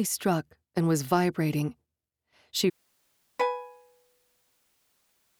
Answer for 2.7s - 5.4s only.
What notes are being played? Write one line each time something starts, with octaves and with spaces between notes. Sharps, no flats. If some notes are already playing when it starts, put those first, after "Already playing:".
B4 G#5